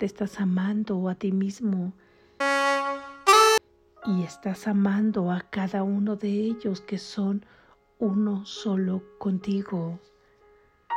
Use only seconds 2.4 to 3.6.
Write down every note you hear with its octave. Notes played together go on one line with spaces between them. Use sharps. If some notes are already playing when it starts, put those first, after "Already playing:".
Already playing: C#4
G4
A4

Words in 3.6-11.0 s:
y estás amando a cada uno de ellos que son uno solo contigo.